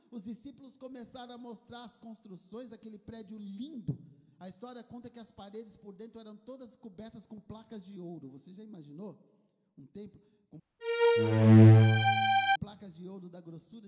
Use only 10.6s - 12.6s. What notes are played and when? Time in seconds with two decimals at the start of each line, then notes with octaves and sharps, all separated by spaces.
10.79 A#4
11.15 A2
11.69 G5